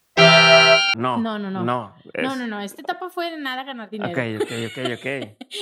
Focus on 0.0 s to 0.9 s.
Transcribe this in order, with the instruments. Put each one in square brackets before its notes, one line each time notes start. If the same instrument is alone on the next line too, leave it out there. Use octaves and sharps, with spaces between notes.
[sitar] C3 E3 G4 [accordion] E5 [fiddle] G5 F6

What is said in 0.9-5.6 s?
No. No, no, no. No, no, no, no. Esta etapa fue de nada ganar dinero. Ok, ok, ok, ok.